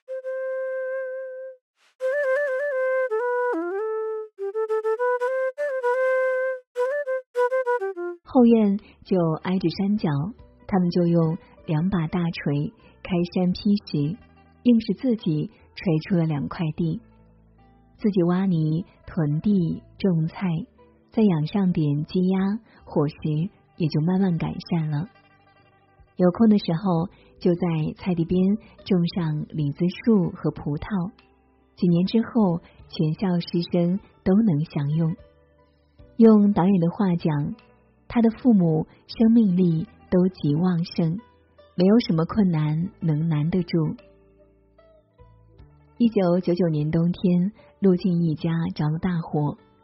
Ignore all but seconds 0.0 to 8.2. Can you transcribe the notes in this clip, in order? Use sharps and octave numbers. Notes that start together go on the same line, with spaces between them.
C5
C5
C5
D5
C5
D5
C5
D5
C5
A4
B4
E4
F4
G4
A4
G4
A4
A4
A4
B4
B4
C5
D5
C5
B4
C5
B4
C5
D5
C5
B4
C5
B4
G4
F4